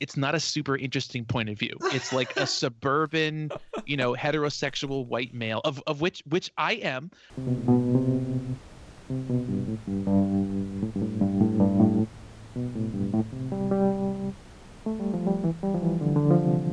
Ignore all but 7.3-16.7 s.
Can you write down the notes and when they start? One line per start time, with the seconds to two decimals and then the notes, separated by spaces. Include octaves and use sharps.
7.37 C3
7.47 B2
7.58 A2
7.68 B2
7.95 C3
9.10 C3
9.29 B2
9.48 G2
9.68 A2
9.87 G2
10.06 G2
10.83 A2
10.96 G2
11.02 A2
11.21 G2
11.40 A2
11.59 G2
11.79 A2
12.56 B2
12.75 A2
12.94 G2
13.13 A2
13.33 C3
13.52 G3
13.71 G3
14.86 A3
15.00 G3
15.14 F3
15.27 G3
15.44 E3
15.63 G3
15.74 F3
15.82 E3
16.01 D3
16.16 D3
16.30 F3
16.44 C3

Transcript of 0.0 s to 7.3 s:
It's not a super interesting point of view. It's like a suburban, you know, heterosexual white male of of which which I am.